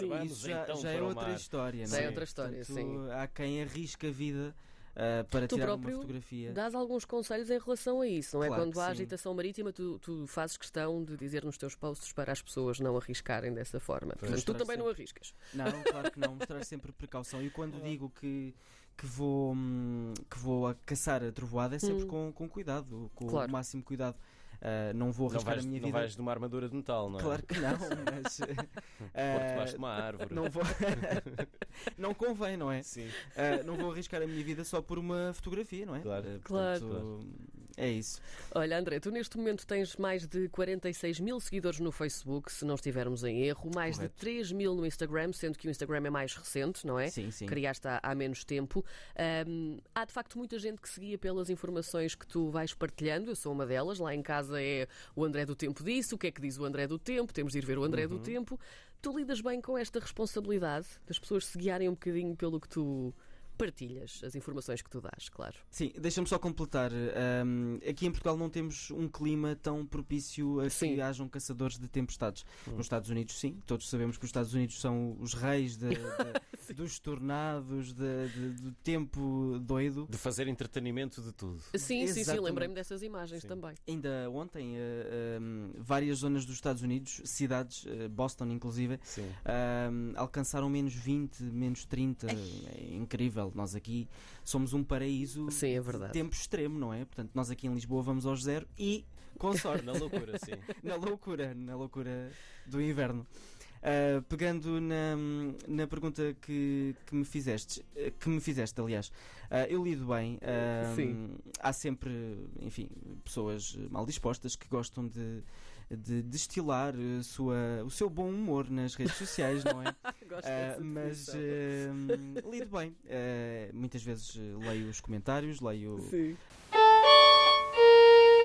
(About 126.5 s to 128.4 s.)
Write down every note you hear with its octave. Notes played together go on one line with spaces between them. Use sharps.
A4
D5 C#6
A#4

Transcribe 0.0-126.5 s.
Sim. Vamos Isso já, então já é outra mar. história, Já não é é? outra história, Portanto, sim. Há quem arrisca a vida ah, para Tu tirar uma próprio fotografia. Dás alguns conselhos em relação a isso, não é? Claro Quando há sim. agitação marítima, tu, tu fazes questão de dizer nos teus posts para as pessoas não arriscarem dessa forma. Portanto, tu também não sempre. arriscas. Não, claro que não, mostrar sempre precaução. E quando digo que, que, vou, hum, que vou a caçar a trovoada é sempre Hum. com, com cuidado, com Claro. o máximo cuidado. Ah, não vou Não arriscar vais, a minha não vida. vais de uma armadura de metal, não é? Claro que não, mas. Ou ah, debaixo de uma árvore. não vou. não convém, não é? Sim. Ah, não vou arriscar a minha vida só por uma fotografia, não é? Claro. Ah, Claro. portanto, É isso. Olha, André, tu neste momento tens mais de 46 mil seguidores no Facebook, se não estivermos em erro, mais Correto. de 3 mil no Instagram, sendo que o Instagram é mais recente, não é? Sim, sim. Criaste há, há menos tempo. Ahm, há de facto muita gente que seguia pelas informações que tu vais partilhando. Eu sou uma delas. Lá em casa é o André do Tempo disse, o que é que diz o André do Tempo, temos de ir ver o André do Tempo. Tu lidas bem com esta responsabilidade das pessoas se guiarem um bocadinho pelo que tu partilhas, as informações que tu dás, claro. Sim, deixa-me só completar. Ahm, aqui em Portugal não temos um clima tão propício a Sim. que hajam caçadores de tempestades. Nos Estados Unidos, sim. Todos sabemos que os Estados Unidos são os reis de- de- dos tornados, de- de- do tempo doido. De fazer entretenimento de tudo. Sim, sim, sim, Exatamente. lembrei-me dessas imagens Sim. também. Ainda ontem, ah, ahm, várias zonas dos Estados Unidos, cidades, ah, Boston inclusive, Sim. ahm, alcançaram menos 20, menos 30. É incrível. Incrível. Nós aqui somos um paraíso Sim, é de verdade. tempo extremo, não é? Portanto, nós aqui em Lisboa vamos aos zero e com sorte. Na loucura, sim. na loucura, na loucura do inverno. Uh, pegando na, na pergunta que, que me fizeste, que me fizeste, aliás, uh, eu lido bem. uh. Há sempre, enfim, pessoas mal dispostas que gostam de, de destilar a sua, o seu bom humor nas redes sociais, não é? Gosto Uh, mas lido bem. Muitas vezes leio os comentários, leio Sim.